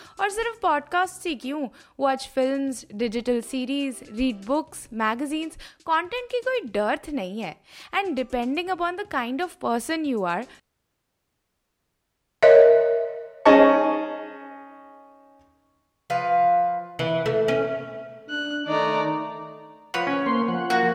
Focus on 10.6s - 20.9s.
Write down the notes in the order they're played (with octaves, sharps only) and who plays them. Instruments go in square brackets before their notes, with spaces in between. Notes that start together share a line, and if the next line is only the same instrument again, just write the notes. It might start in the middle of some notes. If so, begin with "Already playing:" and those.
[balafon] A#4 C#5 D#5 E5
[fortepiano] C#4 D#4 G#4 D#5 A5 C#6
[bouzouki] F3 B4 F5
[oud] E3
A3
C#4
[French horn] D4 [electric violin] F#6
[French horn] D#3 [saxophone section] A3 D4 D#4 [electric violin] D5 A#5
[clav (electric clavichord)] F3 B4 F#5 [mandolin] C#5
[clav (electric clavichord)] C#4
[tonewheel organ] A#3 C5 C6
F3 F#5
[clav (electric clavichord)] A#3 [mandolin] F#4